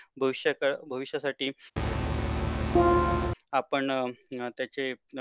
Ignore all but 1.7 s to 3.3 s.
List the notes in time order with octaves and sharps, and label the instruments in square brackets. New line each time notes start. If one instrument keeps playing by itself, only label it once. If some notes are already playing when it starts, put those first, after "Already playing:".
[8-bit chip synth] G#1 D2 A2
[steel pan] F4